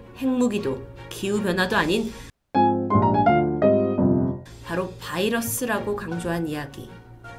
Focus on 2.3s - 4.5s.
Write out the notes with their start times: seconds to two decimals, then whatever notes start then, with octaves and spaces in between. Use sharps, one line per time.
2.55 G#2 F3 C4 G#5
2.90 A#1 G#2 G3 D4 C6
3.02 A#5
3.14 G#5
3.26 D2 D3 F3 F5
3.62 G#2 G3 C4 F4 D#5
3.98 G1 F2 C3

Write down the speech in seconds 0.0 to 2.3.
핵무기도 기후변화도 아닌